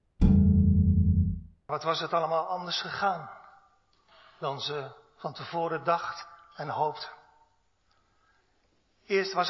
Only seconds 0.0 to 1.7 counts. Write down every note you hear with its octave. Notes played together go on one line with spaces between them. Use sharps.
F#1 E2 G3 A3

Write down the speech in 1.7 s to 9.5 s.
wat was het allemaal anders gegaan dan ze van tevoren dacht en hoopte. Eerst was